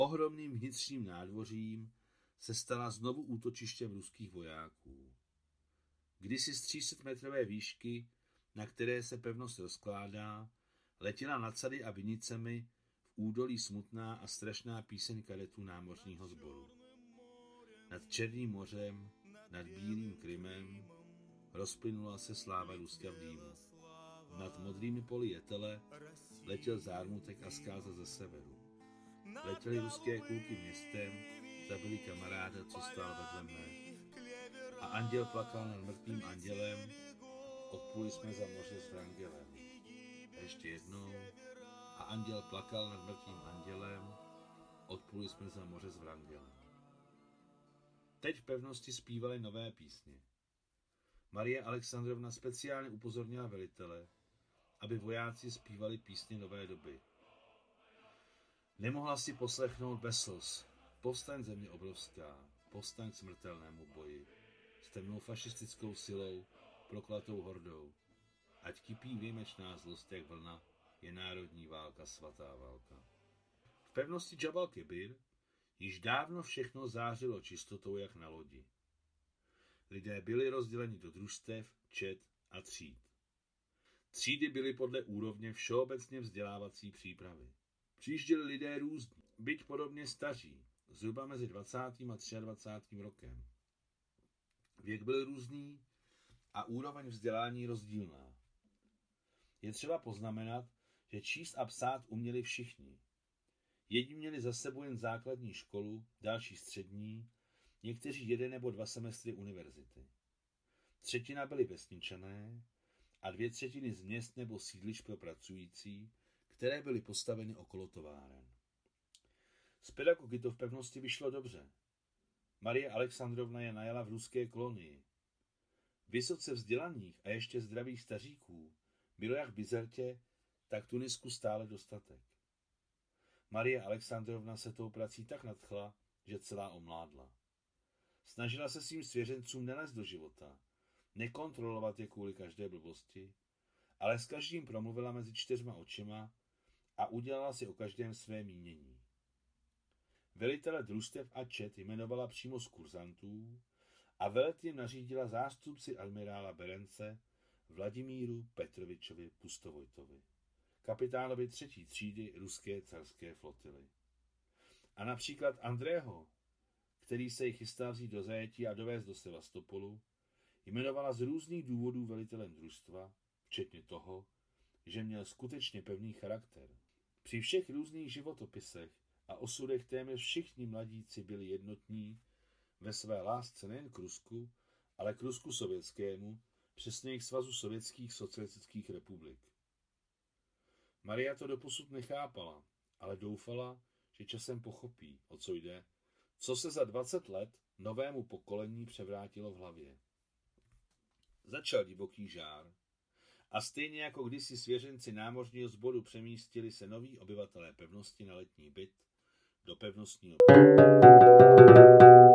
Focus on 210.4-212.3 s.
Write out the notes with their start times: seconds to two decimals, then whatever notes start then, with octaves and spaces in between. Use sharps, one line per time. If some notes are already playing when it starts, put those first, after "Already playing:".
Already playing: B4
210.48 C#3
210.54 D3 G4
210.77 C#3 D#5
211.02 B2 F#5
211.21 B2
211.27 B4
211.39 C3
211.51 G4
211.58 B2
211.68 A#2
211.75 B2 D#5
212.00 B2 F#5